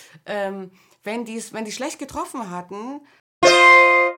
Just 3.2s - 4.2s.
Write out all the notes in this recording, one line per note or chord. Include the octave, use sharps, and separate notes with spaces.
F4 C5 D#5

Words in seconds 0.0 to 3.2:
ähm, wenn die wenn die schlecht getroffen hatten,